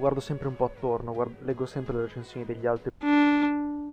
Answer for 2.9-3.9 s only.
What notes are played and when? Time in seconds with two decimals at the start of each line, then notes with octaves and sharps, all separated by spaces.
3.04 D4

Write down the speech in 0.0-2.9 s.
guardo sempre un po' attorno, guardo, leggo sempre le recensioni degli altri